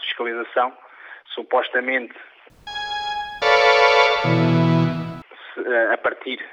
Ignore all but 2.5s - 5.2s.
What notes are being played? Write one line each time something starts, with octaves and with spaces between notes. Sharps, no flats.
G#5
A4 B4 C#5 D5 F5
B2 E3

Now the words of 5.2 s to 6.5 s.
eh, a partir